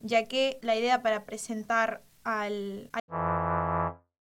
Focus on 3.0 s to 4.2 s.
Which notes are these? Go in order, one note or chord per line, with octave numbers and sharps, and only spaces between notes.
F2 E3